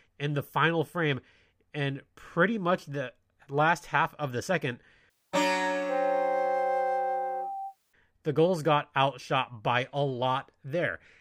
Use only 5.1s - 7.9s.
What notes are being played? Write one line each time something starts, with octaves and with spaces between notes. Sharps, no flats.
F#3 C#4 D4 A#5
C5 G5